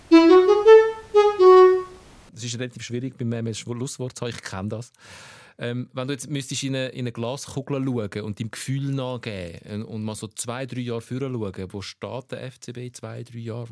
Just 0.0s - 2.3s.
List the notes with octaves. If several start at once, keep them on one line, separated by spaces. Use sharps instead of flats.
E4
F#4
G#4
A4
G#4
F#4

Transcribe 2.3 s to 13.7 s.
Das ist relativ schwierig, bei mir ein Schlusswort zu haben. Ich kenne das. Ähm, wenn du jetzt müsstest in eine, in eine Glaskugel schauen und deinem Gefühl nachgeben und mal so zwei, drei Jahre führen schauen, wo steht der FCB in zwei, drei Jahren?